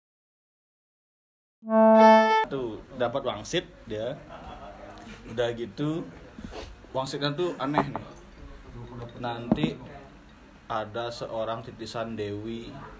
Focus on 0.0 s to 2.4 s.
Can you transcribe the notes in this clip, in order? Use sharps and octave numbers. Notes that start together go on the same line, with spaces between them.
A3
A4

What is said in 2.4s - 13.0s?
tuh dapat wangsit dia. Udah gitu wangsitnya tuh aneh nih. Nanti ada seorang titisan Dewi